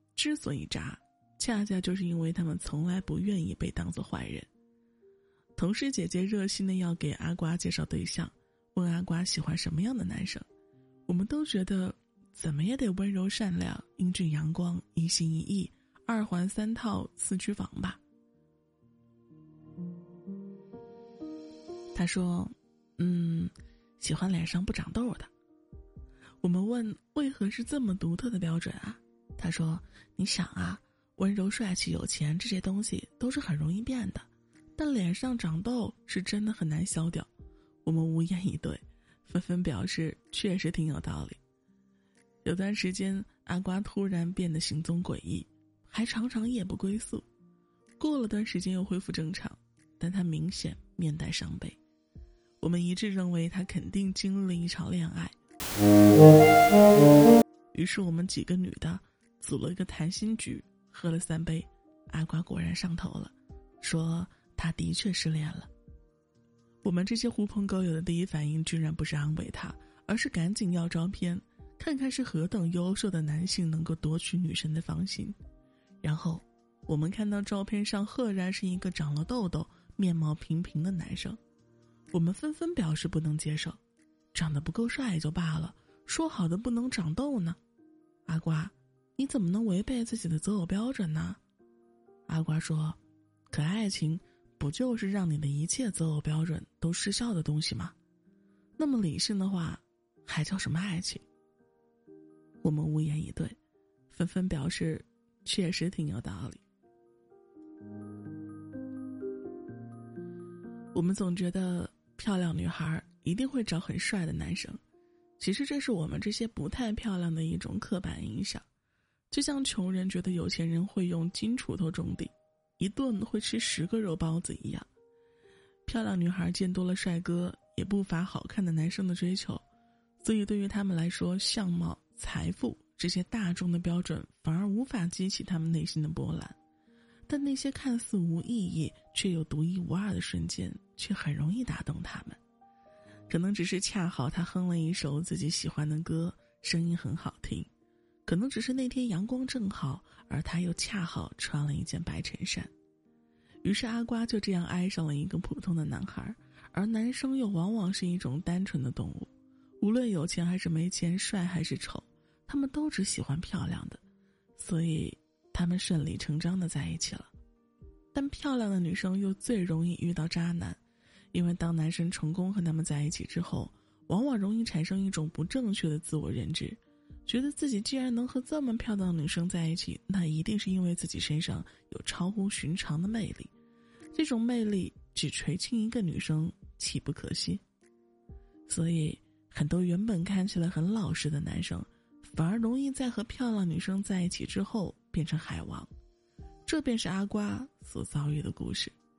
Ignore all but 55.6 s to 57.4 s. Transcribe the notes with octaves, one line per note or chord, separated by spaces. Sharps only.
G#2
D#3
F5
G#3
D3
A#3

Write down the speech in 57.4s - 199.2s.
于是我们几个女的组了一个谈心局，喝了三杯，阿瓜果然上头了，说他的确失恋了。我们这些狐朋狗友的第一反应居然不是安慰他，而是赶紧要照片，看看是何等优秀的男性能够夺取女神的芳心。然后，我们看到照片上赫然是一个长了痘痘、面貌平平的男生，我们纷纷表示不能接受。长得不够帅也就罢了，说好的不能长痘呢？阿瓜，你怎么能违背自己的择偶标准呢？阿瓜说：“可爱情不就是让你的一切择偶标准都失效的东西吗？那么理性的话，还叫什么爱情？”我们无言以对，纷纷表示确实挺有道理。我们总觉得漂亮女孩。一定会找很帅的男生，其实这是我们这些不太漂亮的一种刻板印象，就像穷人觉得有钱人会用金锄头种地，一顿会吃十个肉包子一样。漂亮女孩见多了帅哥，也不乏好看的男生的追求，所以对于他们来说，相貌、财富这些大众的标准反而无法激起他们内心的波澜，但那些看似无意义却又独一无二的瞬间，却很容易打动他们。可能只是恰好他哼了一首自己喜欢的歌，声音很好听；可能只是那天阳光正好，而他又恰好穿了一件白衬衫。于是阿瓜就这样爱上了一个普通的男孩，而男生又往往是一种单纯的动物，无论有钱还是没钱，帅还是丑，他们都只喜欢漂亮的，所以他们顺理成章的在一起了。但漂亮的女生又最容易遇到渣男，因为当男生成功和他们在一起之后，往往容易产生一种不正确的自我认知，觉得自己既然能和这么漂亮的女生在一起，那一定是因为自己身上有超乎寻常的魅力。这种魅力只垂青一个女生，岂不可惜？所以，很多原本看起来很老实的男生，反而容易在和漂亮女生在一起之后变成海王。这便是阿瓜所遭遇的故事，